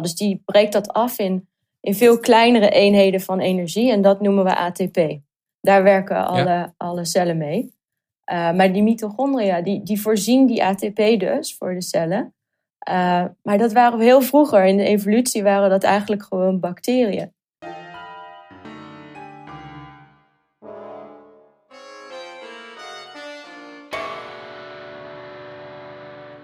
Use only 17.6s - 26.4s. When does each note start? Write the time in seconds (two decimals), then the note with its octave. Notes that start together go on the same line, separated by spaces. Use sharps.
17.62 E3 F3 A4 D#5 F5 G5
17.94 B5 F6
18.50 F#2
18.65 D3 A3 D#4
19.15 G4 G#5 D#7
19.47 C#2 D#3 D6
20.62 D2 A2 D3 G#3
21.70 G#2 C4 C#5
22.10 F3 C5 G5
22.41 A3 A#3 E4 A#4
22.75 F#2 C#3 D#5 F5 F#5
23.14 D4
23.44 D#3 F3 A#3 D4 D#4 F4
23.93 B2 D3 G#3 A#3 E5 C#6 C#7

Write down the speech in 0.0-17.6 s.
Dus die breekt dat af in, in veel kleinere eenheden van energie en dat noemen we ATP. Daar werken alle, alle cellen mee. Uh, maar die mitochondria, die, die voorzien die ATP dus voor de cellen. Uh, maar dat waren heel vroeger. In de evolutie waren dat eigenlijk gewoon bacteriën.